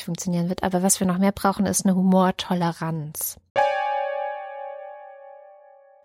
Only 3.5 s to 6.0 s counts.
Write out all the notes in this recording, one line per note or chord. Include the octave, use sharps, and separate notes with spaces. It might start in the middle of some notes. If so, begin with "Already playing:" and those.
C#5 D5 G5 G#5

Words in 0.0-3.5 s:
funktionieren wird, aber was wir noch mehr brauchen, ist eine Humortoleranz.